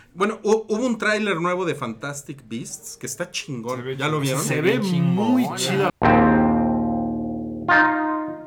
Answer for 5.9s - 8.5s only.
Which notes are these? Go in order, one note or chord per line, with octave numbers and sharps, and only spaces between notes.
A#1 D#2 C4
D#4 F4